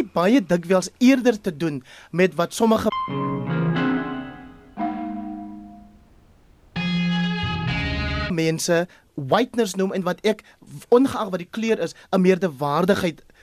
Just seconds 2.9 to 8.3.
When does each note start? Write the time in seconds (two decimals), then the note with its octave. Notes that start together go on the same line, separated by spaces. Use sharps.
2.92 C6
3.08 B1 C#3
3.47 C#3 E3 F3 A#3
3.75 C4 D4 G#4 E5 F#5 C6
4.77 G#3 A#3 D#4 F5
6.76 F3 G#4
7.42 F#2 B2 E3
7.68 F1 D2 G#3 C#4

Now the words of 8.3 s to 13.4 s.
mense whiteness noem en wat ek ongeag wat die kleur is 'n meerderwaardigheid